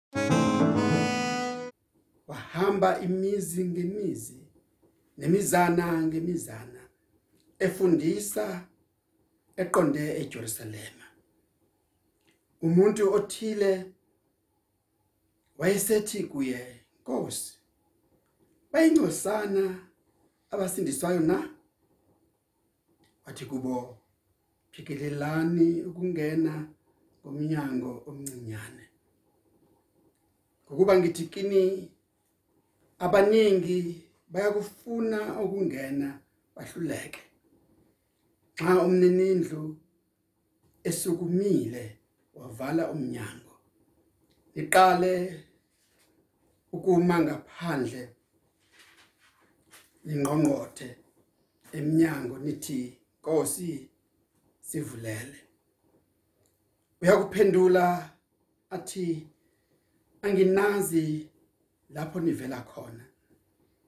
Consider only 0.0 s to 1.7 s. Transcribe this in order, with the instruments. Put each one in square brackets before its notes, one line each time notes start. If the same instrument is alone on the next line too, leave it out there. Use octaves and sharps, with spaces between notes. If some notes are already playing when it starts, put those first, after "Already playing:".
[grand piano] G#2 [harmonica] C#4
[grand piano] E3 A3 D4 [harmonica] C4
[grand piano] G#2
E3 A3 D4
[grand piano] G#2 [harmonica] B3
[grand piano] E3 A3 D4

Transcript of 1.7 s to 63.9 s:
wahamba imizi ngemizi nemizana ngemizana efundisa eqonde eJerusalema. Umuntu othile wayesethi kuye Nkosi bayincosana abasindiswayo na? Wathi kubo phikelelani ukungena ngomnyango omncinyane. Ngokuba ngithi kini abaningi bayakufuna ukungena bahluleke. Xa umninindlu esukumile wavala umnyango iqale ukuma ngaphandle ingqongqothe eminyango nithi Nkosi sivulele. Uyakuphendula athi anginazi lapho nivela khona.